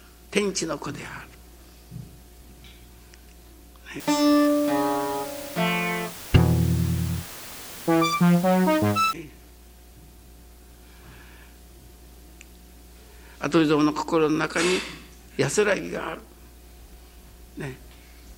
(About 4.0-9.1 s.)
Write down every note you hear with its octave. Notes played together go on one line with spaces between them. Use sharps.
D4
C#3
F3 A3
F2 B2 E3
E3
D6
F3
F#3
D#4
G#2
E6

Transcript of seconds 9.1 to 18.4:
ね。後どもの心の中に安らぎがある、ね、